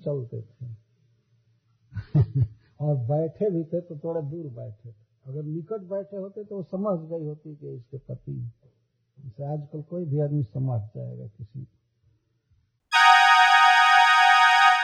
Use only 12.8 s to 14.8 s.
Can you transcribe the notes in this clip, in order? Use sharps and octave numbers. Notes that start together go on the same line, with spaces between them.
F#5 G5 A#5 D#6 G#6